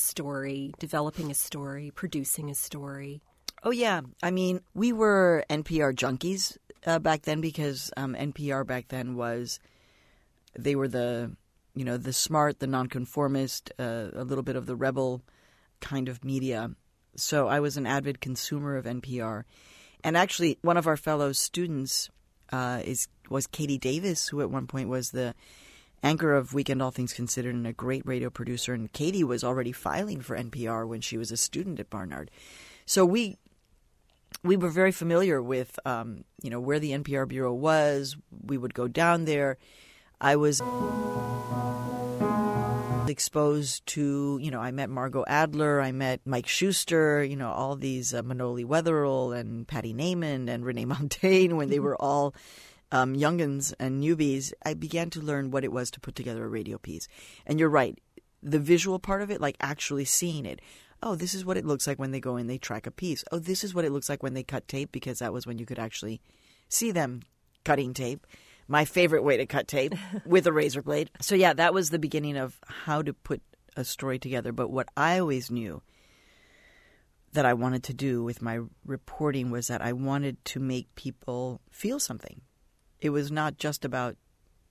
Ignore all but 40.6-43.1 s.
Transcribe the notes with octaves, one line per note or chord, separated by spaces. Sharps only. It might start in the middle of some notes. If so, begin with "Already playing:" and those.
Already playing: B2 B3 B4
G#3
B2
B2
B3
G#3
B2
B2